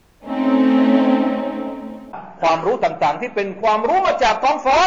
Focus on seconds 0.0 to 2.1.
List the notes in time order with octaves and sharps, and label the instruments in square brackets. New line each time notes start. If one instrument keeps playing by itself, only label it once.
[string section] A3 C4 C#4 D#4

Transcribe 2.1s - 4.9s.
ความรู้ต่างๆ ที่เป็นความรู้มาจากท้องฟ้า